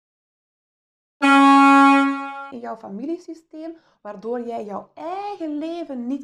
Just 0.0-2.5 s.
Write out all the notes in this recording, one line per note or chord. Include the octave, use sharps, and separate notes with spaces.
C#4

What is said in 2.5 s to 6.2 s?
in jouw familiesysteem, waardoor jij jouw eigen leven niet